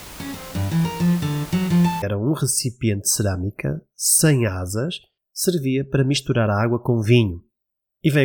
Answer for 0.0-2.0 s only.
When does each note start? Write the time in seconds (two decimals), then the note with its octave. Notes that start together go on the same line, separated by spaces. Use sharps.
0.20 C#4
0.34 C4
0.55 G2
0.71 E3
0.85 A#4
1.00 F3
1.22 D3
1.53 F#3
1.70 F3
1.84 A5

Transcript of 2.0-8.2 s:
era um recipiente de cerâmica sem asas, servia para misturar água com vinho, e vem